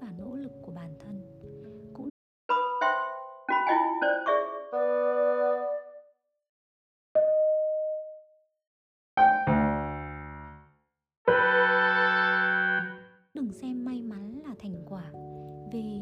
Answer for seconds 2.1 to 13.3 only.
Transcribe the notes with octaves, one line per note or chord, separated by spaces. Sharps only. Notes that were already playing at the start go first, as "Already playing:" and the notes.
B4 B5 D#6
C5 E5 G5 C6
C#4 F#4 B5
E4 F4 D#5 G5 G#5
C#4 C5 D5
G#4 D5 E5 C#6 D6
B3 D5
D#5
G5
D2
F#3 A4 B4 G5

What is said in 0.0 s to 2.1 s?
và nỗ lực của bản thân. Cũng